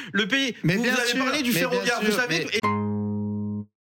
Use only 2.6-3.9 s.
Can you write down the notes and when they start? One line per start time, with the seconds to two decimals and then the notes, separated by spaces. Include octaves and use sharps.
2.63 G#2 C6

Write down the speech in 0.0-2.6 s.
le pays Mais vous, bien vous avez sûr, parlé du ferroviaire sûr, vous savez mais-